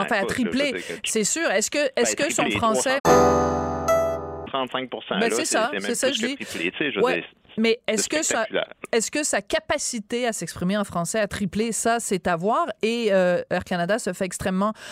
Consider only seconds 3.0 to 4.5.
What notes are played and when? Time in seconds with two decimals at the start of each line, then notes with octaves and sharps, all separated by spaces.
3.05 E2 D3 G3 B3 A5
3.88 E5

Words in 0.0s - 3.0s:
Enfin, à tripler, c'est sûr. Est-ce que, est-ce ben, que son français.